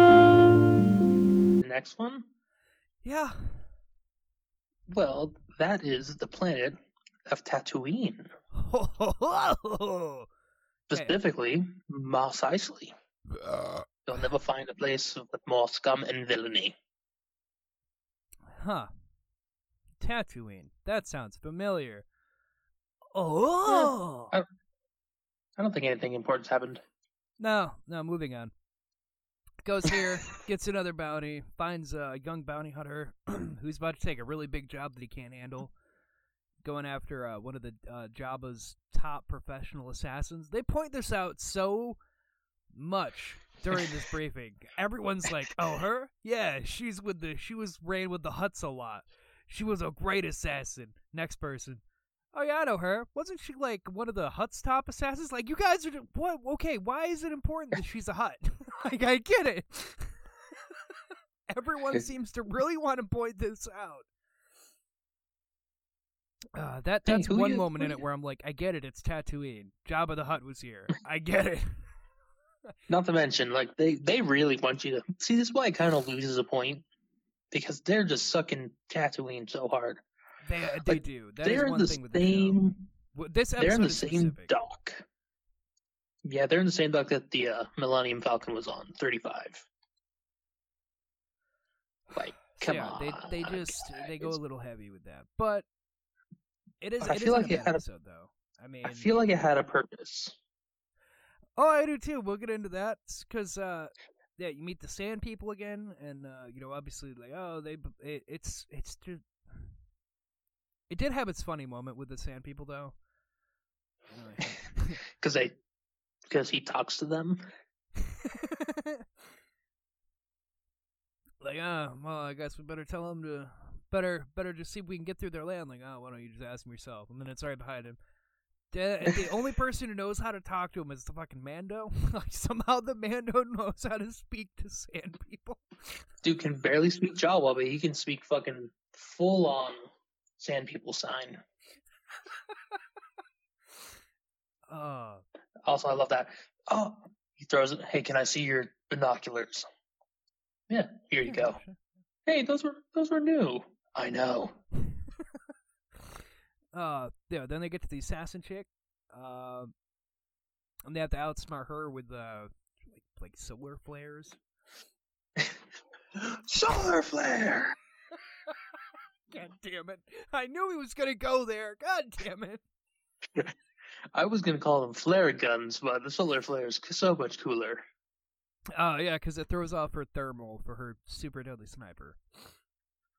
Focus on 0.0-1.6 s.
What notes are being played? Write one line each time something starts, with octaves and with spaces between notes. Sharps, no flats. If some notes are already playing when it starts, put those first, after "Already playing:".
Already playing: A2 F4
A3 D4
A2
A3 D4
G3
C4 F4
G3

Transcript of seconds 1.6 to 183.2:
next one? Yeah. Well, that is the planet of Tatooine. Okay. Specifically, Mos Eisley. Uh. You'll never find a place with more scum and villainy. Huh. Tatooine. That sounds familiar. Oh. I- I don't think anything important's happened. No, no, moving on. Goes here, gets another bounty, finds a young bounty hunter who's about to take a really big job that he can't handle. Going after uh, one of the uh, Jabba's top professional assassins. They point this out so much during this briefing. Everyone's like, "Oh, her? Yeah, she's with the she was ran with the Hutts a lot. She was a great assassin." Next person. Oh yeah, I know her. Wasn't she like one of the Hutt's top assassins? Like you guys are what? Okay, why is it important that she's a Hutt? like I get it. Everyone seems to really want to point this out. Uh, that that's who one you- moment in who it where I'm like, I get it. It's Tatooine. Jabba the Hutt was here. I get it. Not to mention, like they they really want you to see. This is why it kind of loses a point because they're just sucking Tatooine so hard. They they do. That is they're in one the thing with the show. same. Well, This They're in the same specific. dock. Yeah, they're in the same dock that the uh, Millennium Falcon was on, thirty-five. Like, So, come yeah, on. they they just they go a little heavy with that, but it is. I it feel isn't like a it had a- though. I mean, I feel like it had a purpose. Oh, I do too. We'll get into that because, uh, yeah, you meet the Sand People again, and uh, you know, obviously, like, oh, they, it, it's, it's just, it did have its funny moment with the Sand People, though. because they because he talks to them. like, ah, well, I guess we better tell them to, better, better just see if we can get through their land. Like, oh, why don't you just ask him yourself? And then it's right behind him. The, and the only person who knows how to talk to him is the fucking Mando. like somehow the Mando knows how to speak to Sand People. Dude can barely speak Jawa, but he can speak fucking full on Sand People sign. Uh, Also, I love that. Oh, he throws it. Hey, can I see your binoculars? Yeah, here you go. Hey, those were those were new. I know. uh yeah then they get to the assassin chick uh and they have to outsmart her with uh like like solar flares Solar flare. god damn it i knew he was gonna go there god damn it I was gonna call them flare guns, but the solar flare is so much cooler. oh yeah because it throws off her thermal for her super deadly sniper